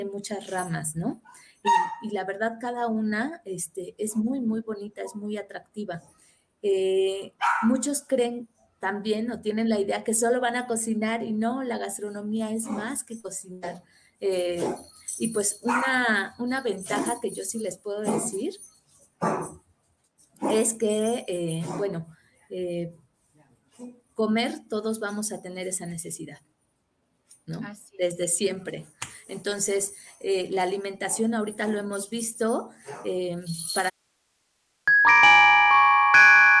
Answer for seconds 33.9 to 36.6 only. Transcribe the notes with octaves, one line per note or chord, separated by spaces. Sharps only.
G#6
A#5 B5 D6 A#6 D7
G#5 D7 F#7
C#6
F#6 G#6 D7 D#7